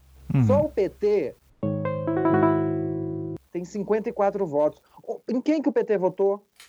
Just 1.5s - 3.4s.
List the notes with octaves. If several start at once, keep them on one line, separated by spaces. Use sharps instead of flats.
G#2 D#3 C#5
C5
E4
F#4
E4
G#2 D#3 F#4
E4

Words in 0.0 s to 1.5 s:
Uhum. Só o PT